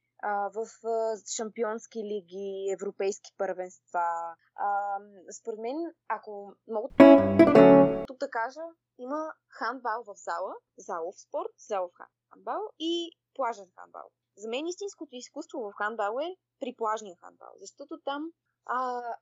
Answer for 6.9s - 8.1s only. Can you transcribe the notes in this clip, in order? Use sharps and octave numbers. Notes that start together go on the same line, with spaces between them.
C#4 E4
G2
E4
D4
D3 F#3 A3 C#4